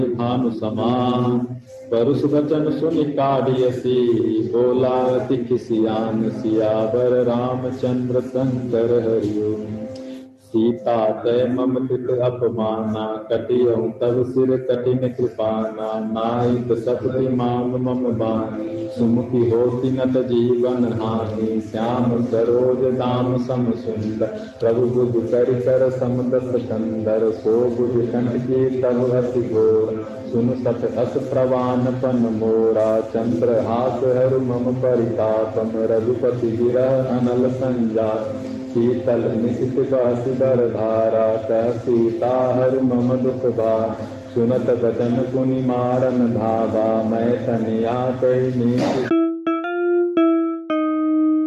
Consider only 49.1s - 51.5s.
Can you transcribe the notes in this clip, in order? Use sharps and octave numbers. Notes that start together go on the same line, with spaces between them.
E4
E4
F4
E4
D#4